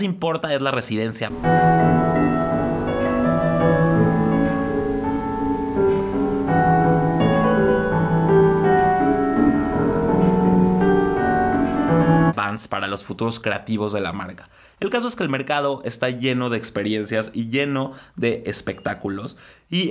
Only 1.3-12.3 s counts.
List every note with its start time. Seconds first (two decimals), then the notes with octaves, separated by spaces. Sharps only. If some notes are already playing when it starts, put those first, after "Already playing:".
Already playing: E2
1.44 E3 F#4
1.80 G1 E5
2.15 G2 E5
2.51 G1
2.87 B3 C#5
3.05 E5
3.24 E3 D5
3.42 D5
3.60 E3 C#5
3.96 A2
4.31 F#2 C#5
4.68 C#3
5.04 F#2 A4
5.40 F#2
5.76 G3
6.12 C#2
6.47 E3 F#4
6.84 E3
7.20 A2 C#5
7.44 B4
7.56 G3
7.68 B4
7.92 E3 A4
8.27 G3 G4
8.64 G3 F#4
9.00 C#3 E4
9.36 D2 E4
9.72 E1
10.08 F#3 A4
10.45 F#3
10.80 D3 G4
11.16 F#1 F#4
11.53 F#2 E4
11.76 D4
11.88 E3
12.00 C#4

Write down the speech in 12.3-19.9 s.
Vans para los futuros creativos de la marca. El caso es que el mercado está lleno de experiencias y lleno de espectáculos y